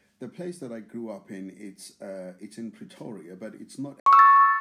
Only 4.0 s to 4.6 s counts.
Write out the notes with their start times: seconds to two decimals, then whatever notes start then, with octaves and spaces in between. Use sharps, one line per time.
4.06 C#6
4.13 E6
4.19 A6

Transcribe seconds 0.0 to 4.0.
the place that I grew up in, it's uh, it's in Pretoria, but it's not